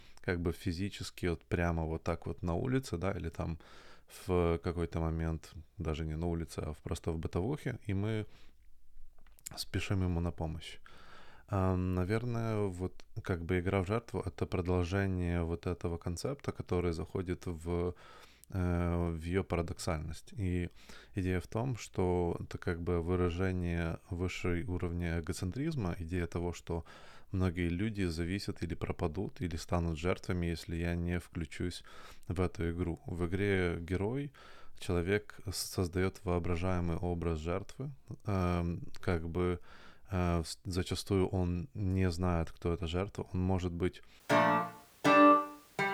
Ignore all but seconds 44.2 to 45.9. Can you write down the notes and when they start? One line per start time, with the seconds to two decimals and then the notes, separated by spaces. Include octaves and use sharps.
44.29 A#2 F3 A3 D4
45.04 G3 D4 A4
45.79 G3